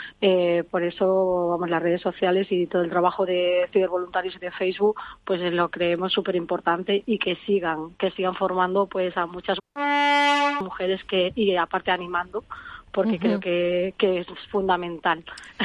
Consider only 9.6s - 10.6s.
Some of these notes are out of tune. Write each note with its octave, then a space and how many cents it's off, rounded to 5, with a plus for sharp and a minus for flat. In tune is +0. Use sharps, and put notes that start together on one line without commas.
D4 -35